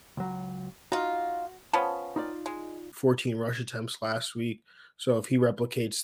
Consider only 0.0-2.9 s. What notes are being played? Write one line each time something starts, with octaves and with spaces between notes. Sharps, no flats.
C#2 F#3
D#4 F4 F#4
F3 B3 C#4 F#5 A5
D#4 F4 D5
G#3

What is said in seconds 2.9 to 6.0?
14 rush attempts last week. So if he replicates